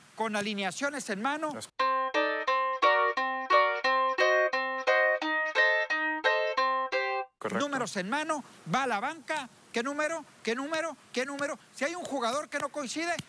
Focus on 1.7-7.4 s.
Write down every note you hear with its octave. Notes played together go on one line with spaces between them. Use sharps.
C4
D#4 A4 D5
C4
F#4 A#4 D5
C4
F#4 A#4 D5
C4
F#4 C5 D#5
C4
F#4 C5 D#5
D#4
A4 C5 D#5
D#4
A4 C5 D#5
C4
G4 C5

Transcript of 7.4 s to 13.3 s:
números en mano, va a la banca, ¿Qué número? ¿Qué número? ¿Qué número? Si hay un jugador que no coincide,